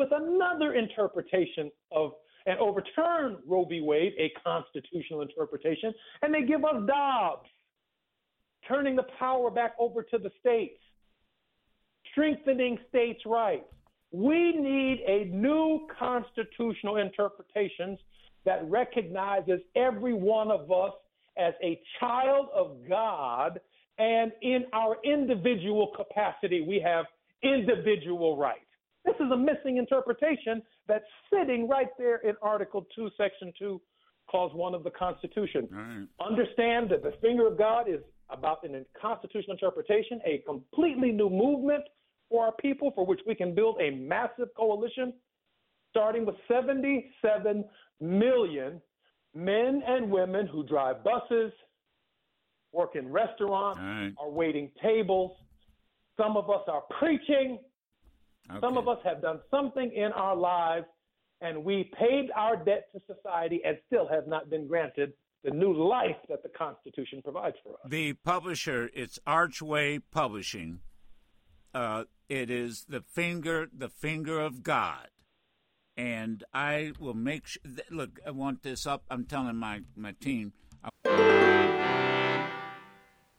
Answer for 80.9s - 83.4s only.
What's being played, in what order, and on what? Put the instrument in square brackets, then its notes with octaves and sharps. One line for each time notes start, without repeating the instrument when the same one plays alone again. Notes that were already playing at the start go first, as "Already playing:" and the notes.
[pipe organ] G2 E3 G3 D4 [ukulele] C5
[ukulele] A4
G4
F#4
[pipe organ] C3 E3 G3 D4